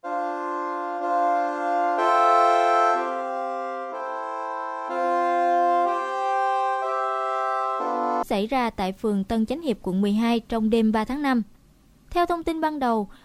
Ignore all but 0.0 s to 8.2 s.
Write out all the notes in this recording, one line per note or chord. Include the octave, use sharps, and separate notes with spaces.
D4 F4 C5 F5
D4 F4 C5 F5
F4 A4 C5 E5 G5
C4 G4 C5 F5
E4 A4 C5 G5
C4 F4 C5 F5
G4 C5 G5
G4 C5 E5
B3 D4 F4 A4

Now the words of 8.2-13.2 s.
xảy ra tại phường Tân Chánh Hiệp quận 12 trong đêm 3 tháng 5. Theo thông tin ban đầu,